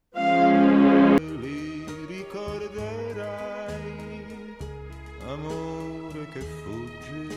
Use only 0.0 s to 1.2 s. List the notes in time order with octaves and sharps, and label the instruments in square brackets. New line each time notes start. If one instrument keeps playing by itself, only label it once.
[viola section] F3 G#3 C#4 F5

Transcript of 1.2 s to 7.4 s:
li ricorderai, amore